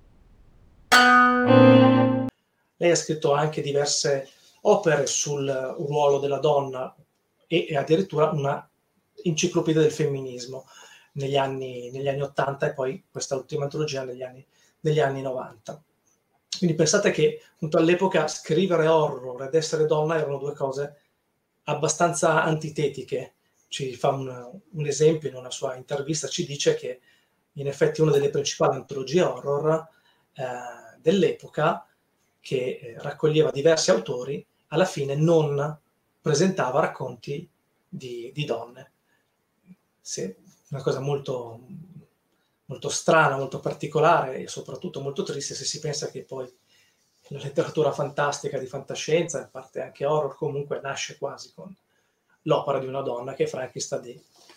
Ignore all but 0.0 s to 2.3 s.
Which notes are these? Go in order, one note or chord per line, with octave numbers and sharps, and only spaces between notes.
B3 F#6 G6
A#2 C4 D4